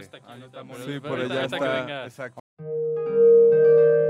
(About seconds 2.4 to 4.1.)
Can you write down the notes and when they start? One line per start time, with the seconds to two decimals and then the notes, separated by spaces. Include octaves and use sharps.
2.58 D#3
2.96 G#4
3.06 G3 C4 A#4
3.51 D#3 C5
3.64 D5
3.77 C5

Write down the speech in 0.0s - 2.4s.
está aquí Ah, no ahorita, está pero- muy- Sí, pero por ahorita- allá ahorita que está. venga- Exacto.